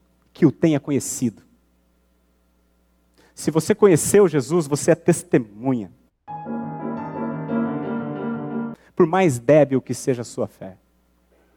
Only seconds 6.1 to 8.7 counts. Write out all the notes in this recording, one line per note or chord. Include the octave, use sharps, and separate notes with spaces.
D#3 G#5
G3 A#3 C#4 E4
D#3
G3 A#3 C#4 E4
D#3 A5
G3 A#3 C#4 E4
D#3
G3 A#3 C#4 E4
D3
G3 A#3
D3
G3 A#3
D3
G3 A#3